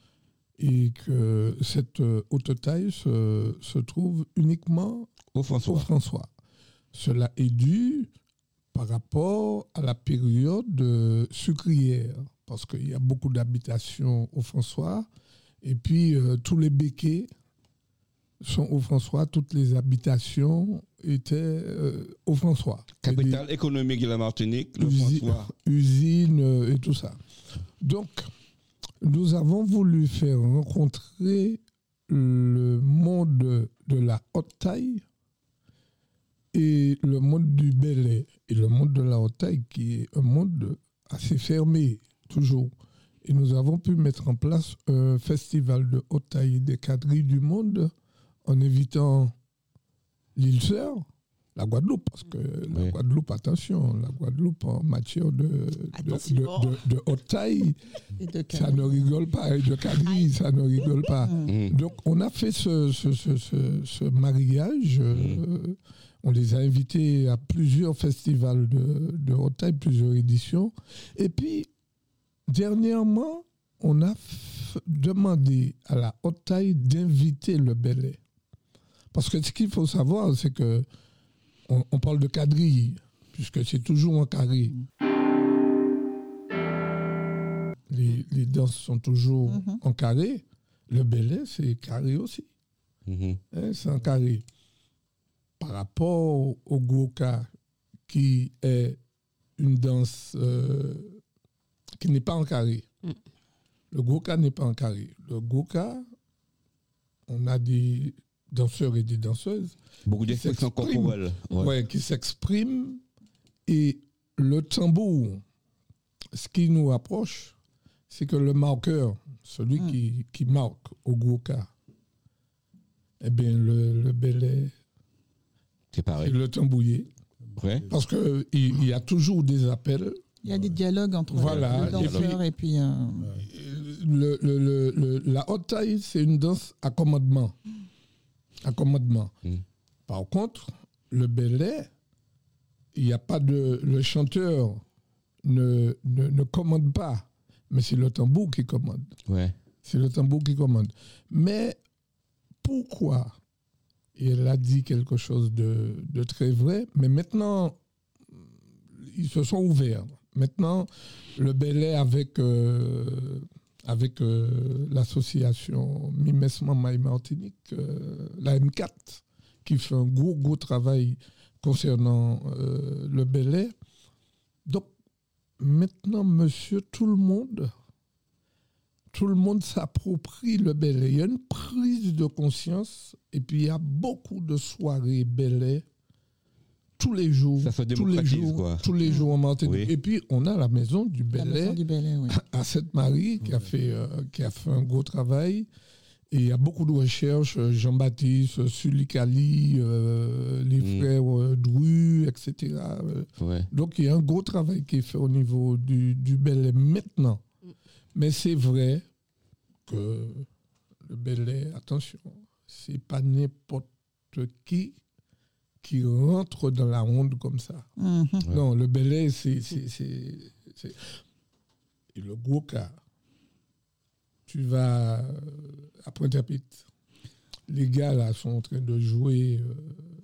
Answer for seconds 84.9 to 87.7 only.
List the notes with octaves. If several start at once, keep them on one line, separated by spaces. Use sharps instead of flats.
C4 D4 D#4 G4 A4
E2 G3 A4